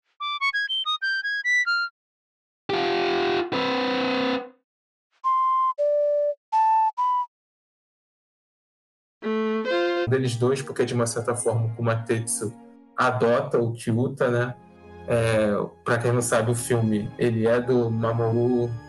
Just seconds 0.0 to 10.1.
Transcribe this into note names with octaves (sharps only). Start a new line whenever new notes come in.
D6
C#6
G#6
G7
D#6
G6
G#6
B6
F6
F4 G4
C4 B4
C6
D5
A5
B5
A3
F4 C5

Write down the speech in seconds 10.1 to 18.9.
deles dois, porque de uma certa forma o Kumatetsu adota o Kyuta, né? É, para quem não sabe o filme, ele é do Mamoru.